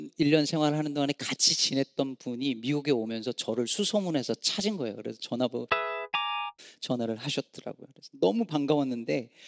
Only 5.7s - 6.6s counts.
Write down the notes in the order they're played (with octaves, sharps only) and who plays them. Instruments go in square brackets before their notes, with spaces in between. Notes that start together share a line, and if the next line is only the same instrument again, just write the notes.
[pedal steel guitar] G#4 B4 E5
G#5 A#5 D6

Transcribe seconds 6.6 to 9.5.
전화를 하셨더라고요. 그래서 너무 반가웠는데